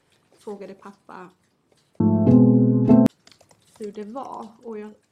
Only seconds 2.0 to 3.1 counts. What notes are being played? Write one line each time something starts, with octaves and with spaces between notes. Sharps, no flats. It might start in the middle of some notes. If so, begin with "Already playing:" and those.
Already playing: G#2 F3 A3
B2 G#3 C4
B2 A3 C4